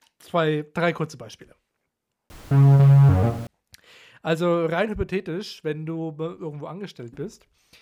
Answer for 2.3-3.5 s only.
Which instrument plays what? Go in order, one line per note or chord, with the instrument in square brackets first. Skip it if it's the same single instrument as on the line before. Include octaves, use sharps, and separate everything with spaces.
[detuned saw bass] C#3
C#3
F#2
A#2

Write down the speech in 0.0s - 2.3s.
zwei, drei kurze Beispiele.